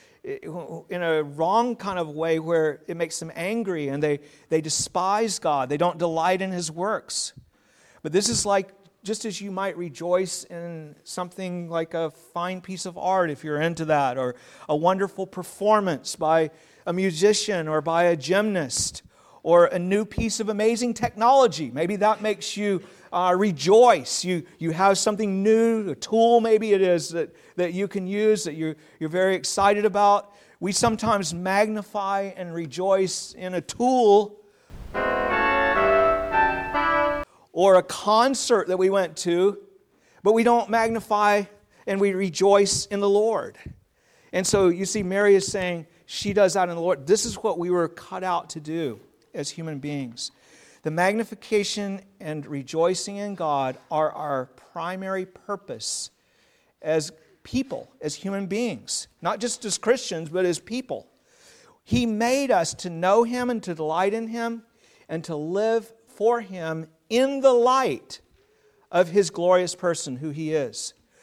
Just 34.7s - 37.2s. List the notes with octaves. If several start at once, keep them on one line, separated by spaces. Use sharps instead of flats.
G#3 B3 C4 E4 F#4
A2 C#4 F#4 C#5 F5 A5
G2 E5
F#2 D#3 G5 A5
D4 E4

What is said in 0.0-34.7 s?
in a wrong kind of way where it makes them angry and they, they despise God. They don't delight in His works. But this is like just as you might rejoice in something like a fine piece of art, if you're into that, or a wonderful performance by a musician or by a gymnast, or a new piece of amazing technology. Maybe that makes you uh, rejoice. You, you have something new, a tool maybe it is that, that you can use that you're, you're very excited about. We sometimes magnify and rejoice in a tool